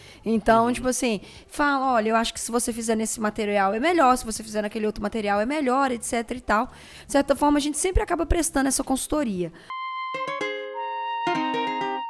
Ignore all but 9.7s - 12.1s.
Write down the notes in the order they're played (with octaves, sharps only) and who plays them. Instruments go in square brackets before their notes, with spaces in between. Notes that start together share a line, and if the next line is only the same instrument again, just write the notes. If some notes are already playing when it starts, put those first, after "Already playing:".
Already playing: [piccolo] C6
[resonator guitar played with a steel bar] C5
C#5
G#4 C5
[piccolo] A#5
[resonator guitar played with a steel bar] F4
C4 D#4
A#4
G#4
G4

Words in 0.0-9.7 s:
Então, uhum. tipo assim, fala: olha, eu acho que se você fizer nesse material é melhor, se você fizer naquele outro material é melhor, etc e tal. De certa forma, a gente sempre acaba prestando essa consultoria.